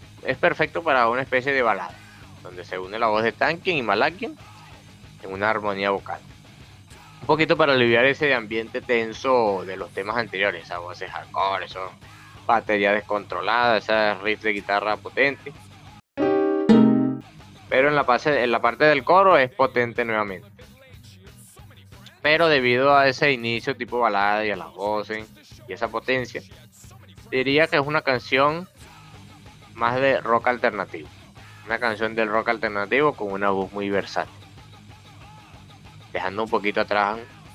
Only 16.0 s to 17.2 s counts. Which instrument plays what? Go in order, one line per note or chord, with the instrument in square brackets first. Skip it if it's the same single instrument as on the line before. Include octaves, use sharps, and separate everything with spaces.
[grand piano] C#4 D#4 G4
[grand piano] C3 D#4 [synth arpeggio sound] A3 G#4 A#4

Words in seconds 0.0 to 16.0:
es perfecto para una especie de balada, donde se une la voz de Tankin y Malakian en una armonía vocal. Un poquito para aliviar ese ambiente tenso de los temas anteriores, esas voces hardcore, eso, batería descontrolada, esa riff de guitarra potente.